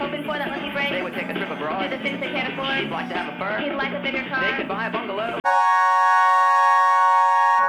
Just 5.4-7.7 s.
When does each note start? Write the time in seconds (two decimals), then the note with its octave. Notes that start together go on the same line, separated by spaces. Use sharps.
5.45 C#5 F#5 G#5 A#5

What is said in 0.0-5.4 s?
Hoping for that lucky break. They would take a trip Do abroad. the things they can't She'd like to have a fur. He'd like a bigger car. They could buy a bungalow.